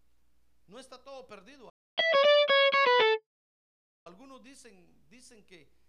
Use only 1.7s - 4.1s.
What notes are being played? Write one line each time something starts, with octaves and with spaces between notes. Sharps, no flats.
E5
C#5
D5
C#5
C#5
B4
A4